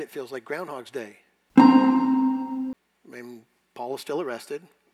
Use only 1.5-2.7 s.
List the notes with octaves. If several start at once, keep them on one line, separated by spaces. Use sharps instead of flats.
C4 A#5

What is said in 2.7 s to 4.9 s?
I mean, Paul is still arrested,